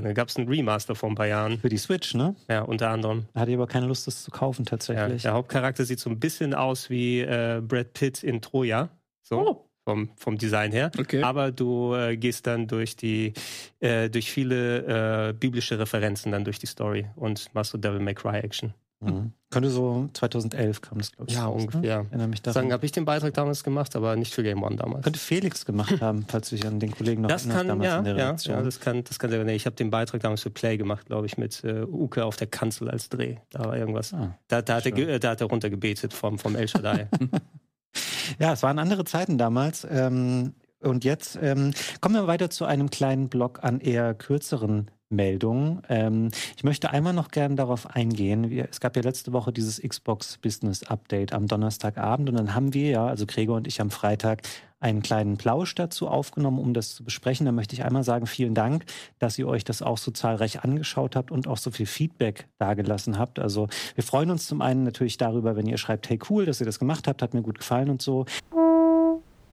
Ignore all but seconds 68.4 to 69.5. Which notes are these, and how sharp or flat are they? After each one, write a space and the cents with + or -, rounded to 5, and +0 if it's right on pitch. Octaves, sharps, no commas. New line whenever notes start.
E4 -20